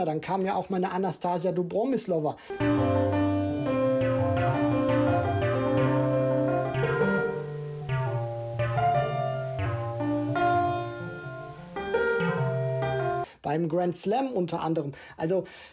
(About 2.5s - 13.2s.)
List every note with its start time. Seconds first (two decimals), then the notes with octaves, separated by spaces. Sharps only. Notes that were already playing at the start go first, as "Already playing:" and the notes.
Already playing: G4
2.60 A#2 D4
2.77 G2 C4
2.95 D4
3.12 D4
3.49 D3
3.58 C3
3.65 A#2 C4
3.84 C3
4.01 A#2
4.19 G2
4.36 A#2 F4
4.47 C3
4.54 A#2 D4
4.71 C4
4.89 A#2 D4
5.07 G2 F4
5.14 A#2
5.23 G2 G4
5.42 A#2 D5
5.53 C4
5.66 D4
5.77 C3 C4
5.86 D4
5.95 C4
6.12 C4
6.30 D4
6.48 F4
6.65 G4
6.74 C3
6.83 D3 A#4
7.00 G3 A#4
7.18 D3
7.89 C3
8.06 A#2
8.59 A#2 D5
8.76 D3 F5
8.94 C3 D5
9.02 D3
9.10 C3
9.59 G2
9.65 A#2
10.00 D4
10.28 C3
10.35 A#2 F4
10.53 G2
10.65 C3
10.71 A#2
11.00 F3
11.06 D3
11.23 C3
11.41 D3
11.58 F3
11.76 G3 G4
11.94 A#3 A#4
12.11 G3
12.20 F3
12.29 D3
12.38 C3
12.82 G4
12.99 F4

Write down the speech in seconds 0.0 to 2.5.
Dann kam ja auch mal eine Anastasia Dubromislova